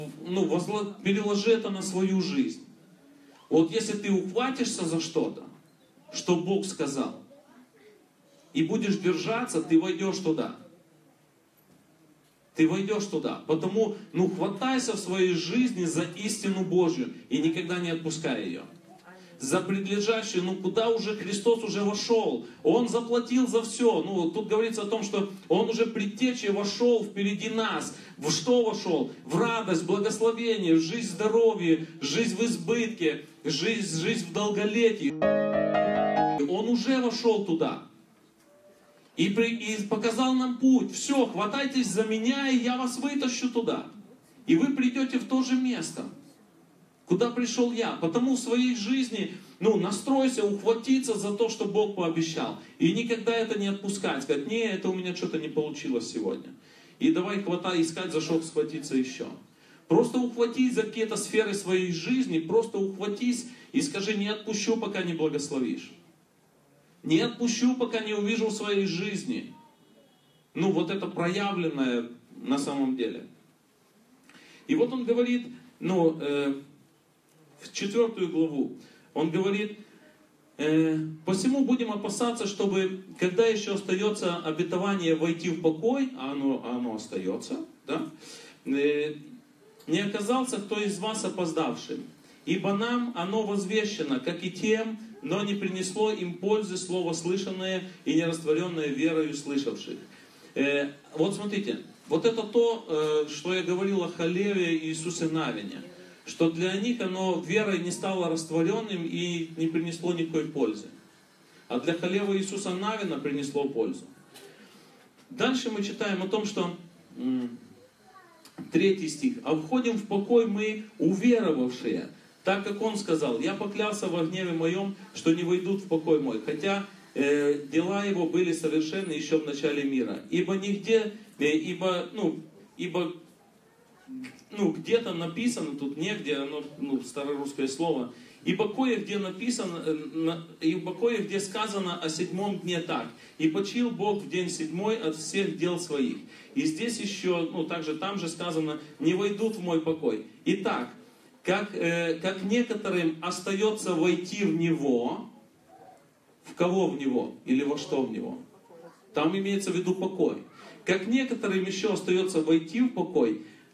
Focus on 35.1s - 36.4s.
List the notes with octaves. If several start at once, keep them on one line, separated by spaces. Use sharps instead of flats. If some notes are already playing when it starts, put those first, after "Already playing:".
Already playing: D#3
G#3 C#5 D#5
D#3 D5 E5
D#5 F5
G#3
E5 F#5
D#3 F#5 G#5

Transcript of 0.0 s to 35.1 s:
ну, возло, переложи это на свою жизнь. Вот если ты ухватишься за что-то, что Бог сказал, и будешь держаться, ты войдешь туда. Ты войдешь туда. Потому, ну, хватайся в своей жизни за истину Божью и никогда не отпускай ее за предлежащее, ну куда уже Христос уже вошел, Он заплатил за все. Ну тут говорится о том, что Он уже предтечей вошел впереди нас. В что вошел? В радость, благословение, в жизнь здоровья, жизнь в избытке, жизнь, жизнь в долголетии.